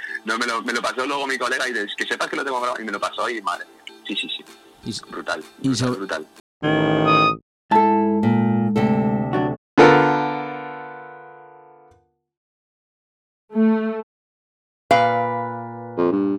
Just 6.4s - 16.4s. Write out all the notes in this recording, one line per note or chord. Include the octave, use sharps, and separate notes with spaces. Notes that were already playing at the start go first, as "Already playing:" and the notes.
A1 D#3
D#6
G#2 E4 A4 A5
A#2
D2 C3 A4
F#3 D4 F#4
D3 B3 F4 A4 A#4
A3
A#2 B4 F5
F2
G2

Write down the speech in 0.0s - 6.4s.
no me, lo, me lo pasó luego mi colega y dices, que sepas que lo tengo grabado y me lo pasó y madre. mía. Sí, sí, sí. Y, Brutal. Y Brutal, sobre- brutal.